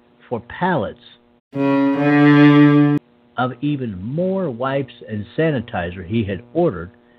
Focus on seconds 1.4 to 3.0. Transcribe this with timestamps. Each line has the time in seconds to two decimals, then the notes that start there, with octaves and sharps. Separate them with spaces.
1.56 C#3
1.98 D3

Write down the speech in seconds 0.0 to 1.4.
for pallets